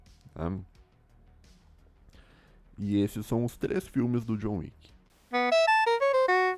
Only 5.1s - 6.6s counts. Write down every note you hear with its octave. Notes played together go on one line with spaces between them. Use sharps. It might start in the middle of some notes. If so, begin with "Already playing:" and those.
B3
E5
A5
A#4
C#5
C5
F#4